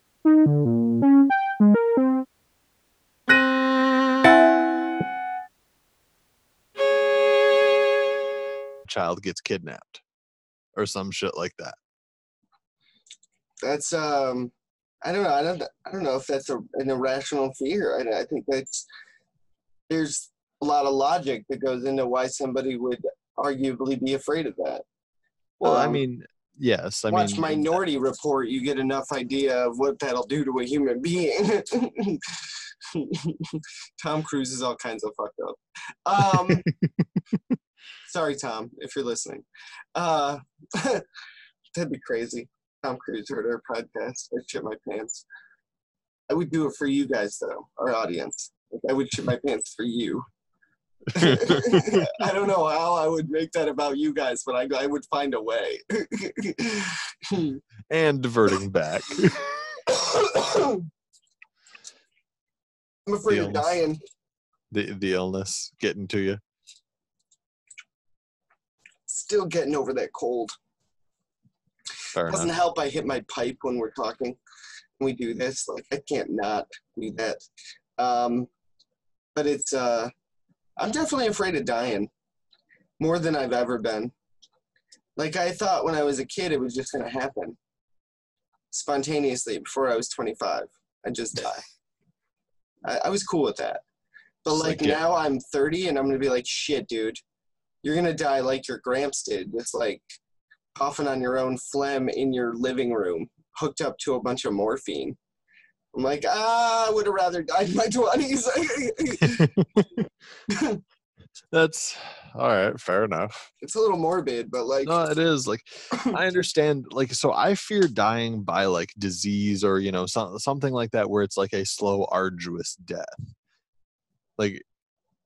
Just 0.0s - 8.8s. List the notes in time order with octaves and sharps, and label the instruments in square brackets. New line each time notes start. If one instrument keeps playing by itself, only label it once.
[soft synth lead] D#4
D3
A#2
C#4
G5
G#3
A#4
C4
[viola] C4 [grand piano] F#6 A#6 D#7
[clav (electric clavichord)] E4 [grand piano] F#5 G#5 A6
[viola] G#4 C#5